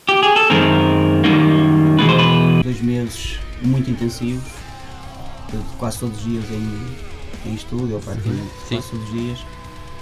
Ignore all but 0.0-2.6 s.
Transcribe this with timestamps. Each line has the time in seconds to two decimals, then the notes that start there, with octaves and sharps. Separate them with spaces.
0.09 G4
0.23 G#4
0.36 A4
0.50 F#2 D#3 G#3 C4 A#4
1.24 F#2 D#3 G3 A#3
1.98 E2 B2 G#3 B4
2.09 C5
2.19 B4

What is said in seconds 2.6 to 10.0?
dois meses muito intensivos, quase todos os dias em, em estúdio, ou praticamente Uhum. Sim. quase todos os dias,